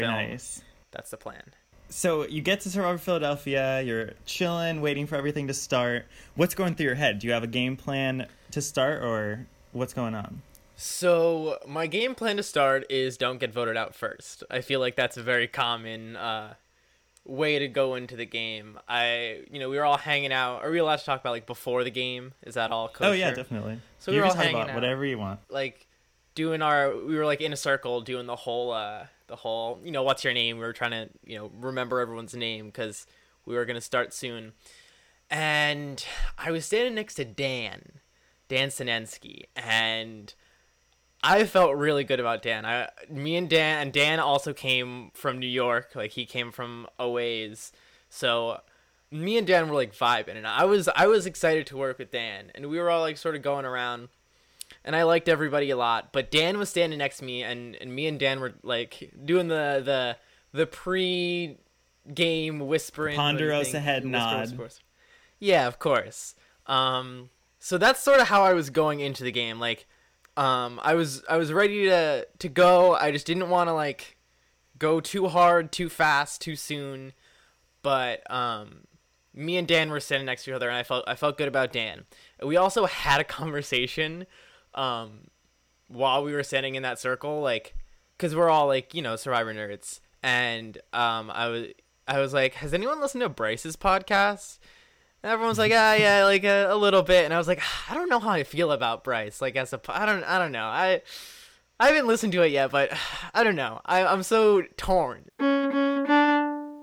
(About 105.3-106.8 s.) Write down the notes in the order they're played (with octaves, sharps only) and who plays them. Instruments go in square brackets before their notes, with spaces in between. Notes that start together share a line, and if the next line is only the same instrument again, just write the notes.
[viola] C#4
C#4
D4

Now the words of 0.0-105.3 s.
film. nice. That's the plan. So you get to Survivor Philadelphia. You're chilling, waiting for everything to start. What's going through your head? Do you have a game plan to start, or what's going on? So my game plan to start is don't get voted out first. I feel like that's a very common uh, way to go into the game. I, you know, we were all hanging out. Are we allowed to talk about like before the game? Is that all? Kosher? Oh yeah, definitely. So you we were can all talk hanging about out. whatever you want. like doing our we were like in a circle doing the whole uh the whole you know what's your name? We were trying to you know remember everyone's name because we were to start soon. And i was standing next to dan dan sinensky and i felt really good about dan. I me and dan and dan also came from new york like he came from a ways so me and dan were like vibing and i was i was excited to work with dan and we were all like sort of going around and I liked everybody a lot. But Dan was standing next to me, and, and me and Dan were like doing the the the pre game whispering, Ponderosa head nod. whisper, whisper. Yeah, of course. Um, so that's sort of how I was going into the game. Like, um, I was I was ready to to go. I just didn't want to like go too hard, too fast, too soon. But um, me and Dan were standing next to each other, and I felt I felt good about Dan. We also had a conversation um, while we were standing in that circle, like, because we're all like you know Survivor nerds, and um, I was I was like, has anyone listened to Bryce's podcast? And everyone's like, ah, yeah, like a, a little bit, and I was like, I don't know how I feel about Bryce, like as a, I don't I don't know I. I haven't listened to it yet, but I don't know. I, I'm so torn.